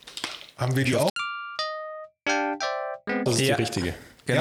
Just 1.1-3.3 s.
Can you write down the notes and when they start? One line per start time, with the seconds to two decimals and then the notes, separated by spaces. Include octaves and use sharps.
1.16 D6 F6
1.59 D#5
2.27 D4 G4 F5 G5 A5
2.61 C5 D5 E5 G5
3.07 G#3 B3 C4